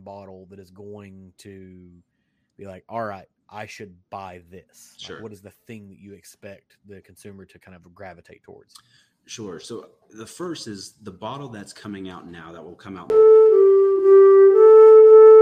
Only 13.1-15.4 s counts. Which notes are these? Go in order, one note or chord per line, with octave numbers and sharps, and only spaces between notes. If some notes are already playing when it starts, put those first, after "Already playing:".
Already playing: A4
G4
F4
G4
A4
A4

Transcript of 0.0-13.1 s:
bottle that is going to be like, all right, I should buy this? Sure. Like, what is the thing that you expect the consumer to kind of gravitate towards? Sure. So the first is the bottle that's coming out now that will come out in